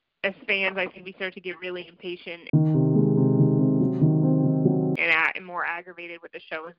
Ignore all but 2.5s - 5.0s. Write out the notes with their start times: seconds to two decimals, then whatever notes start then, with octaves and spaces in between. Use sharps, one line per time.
2.53 D#3
2.74 C3
2.95 G#3
3.17 C3
3.38 D#3
3.59 C3
3.81 F#3
4.01 D#3
4.23 C4
4.44 D#3
4.65 F#3